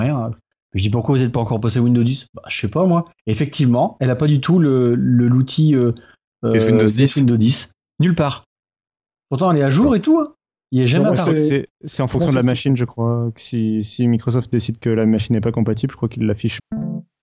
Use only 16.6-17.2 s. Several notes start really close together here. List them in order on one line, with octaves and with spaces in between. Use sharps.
A3 D3 F3